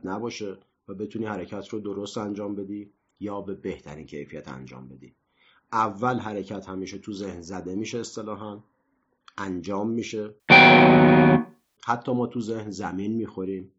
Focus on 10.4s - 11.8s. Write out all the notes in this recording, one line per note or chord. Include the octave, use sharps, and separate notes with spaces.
D#2 F#3 B3 G5